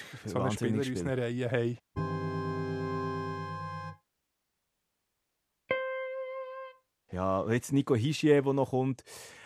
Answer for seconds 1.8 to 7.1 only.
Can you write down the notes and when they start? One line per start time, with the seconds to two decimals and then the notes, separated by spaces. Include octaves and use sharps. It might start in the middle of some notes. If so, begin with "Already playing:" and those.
1.96 G2 C3 D#3 E3 C5 G#5 C6
5.71 C5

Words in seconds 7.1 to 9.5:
Ja, und jetzt Nico Hischier, der noch kommt.